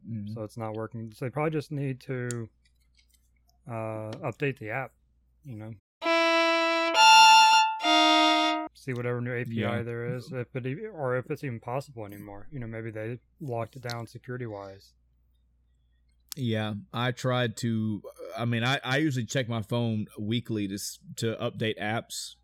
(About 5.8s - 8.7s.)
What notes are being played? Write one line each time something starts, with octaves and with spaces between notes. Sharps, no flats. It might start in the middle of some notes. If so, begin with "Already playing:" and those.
E4
A5 F6
D#4 F5